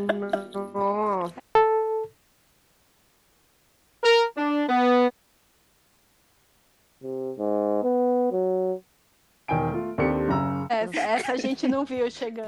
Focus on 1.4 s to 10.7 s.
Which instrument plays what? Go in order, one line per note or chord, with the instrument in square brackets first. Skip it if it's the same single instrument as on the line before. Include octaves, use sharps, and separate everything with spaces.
[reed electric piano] A4
[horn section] A#4
D4
B3
[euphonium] C3
G#2
B3
F#3
[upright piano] E1 D#3 G5 G#5 D7
A3 F4
D#2 C4 D4 G4 A4 C#7
F#1 C#3 A#5 E6